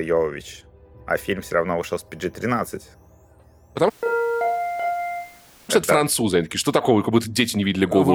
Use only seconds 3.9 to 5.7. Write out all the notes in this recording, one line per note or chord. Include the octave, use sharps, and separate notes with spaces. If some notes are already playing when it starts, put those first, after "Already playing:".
A#4
F5
F5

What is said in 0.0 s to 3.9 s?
Йовович. а фильм все равно вышел с PG-13. Потому